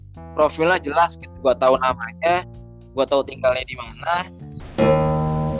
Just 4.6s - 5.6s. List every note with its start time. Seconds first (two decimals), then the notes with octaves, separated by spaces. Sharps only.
4.78 D#2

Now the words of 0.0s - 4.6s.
profilnya jelas gitu. Gua tahu namanya gua tahu tinggalnya di mana